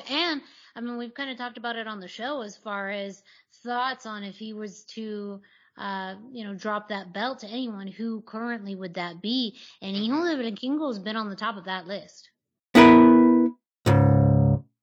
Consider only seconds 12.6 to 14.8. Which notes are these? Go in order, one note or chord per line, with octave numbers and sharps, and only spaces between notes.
B3 E4 A#4 B4
C#2 G#2